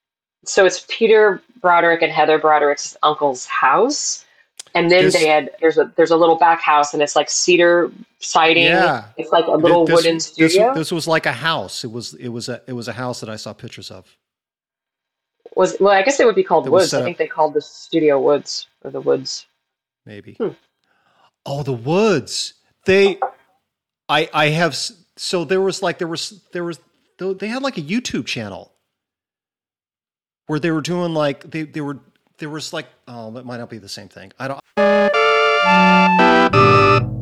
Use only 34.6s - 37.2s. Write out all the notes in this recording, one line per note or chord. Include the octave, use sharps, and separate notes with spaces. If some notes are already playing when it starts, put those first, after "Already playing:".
G#3 D5
A4 D5 F5
F#3 A5
B3 E4 G4
G#1 B2 D4 G4 D#6 E6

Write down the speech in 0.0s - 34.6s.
so it's Peter Broderick and Heather Broderick's uncle's house. And then This- they had there's a there's a little back house and it's like cedar siding. Yeah. It's like a little This- wooden studio. This, was like a house. It was it was a it was a house that I saw pictures of. was well, I guess it would be called It Woods. I think they called the studio Woods or the Woods. maybe. Hmm. Oh, the woods. They, I, I have. So there was like there was there was they had like a YouTube channel where they were doing like they they were there was like oh that might not be the same thing. I don't.